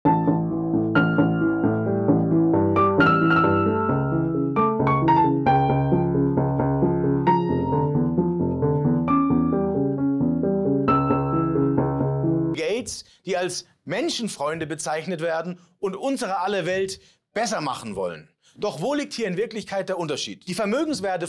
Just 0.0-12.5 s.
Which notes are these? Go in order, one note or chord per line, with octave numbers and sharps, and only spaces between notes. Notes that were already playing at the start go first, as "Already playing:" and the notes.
A1 A5
A1
E3
A2
A1 F6
A1
E3
A2
G3
A1
E3
G2
G3 D6
A1 F6
E6
E3
F6
E6
G2
A3
C#2
E3
C#3
A3 D6
C#2
C#6
E3
A#5
A5
C#3
C#2 G5
C#2
F3
C#3
C#2
C#2
F3
C#3
F3 A#5
F1
D3
E2
F3
F1
D3
E2
C#4 D6
E2
G3
C#3
C#4
E2
G3
C#3
C#2 E6
C#2
E3
C#3
C#2
C#2
E3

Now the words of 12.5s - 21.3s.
Gates, die als Menschenfreunde bezeichnet werden und unsere alle Welt besser machen wollen. Doch wo liegt hier in Wirklichkeit der Unterschied? Die Vermögenswerte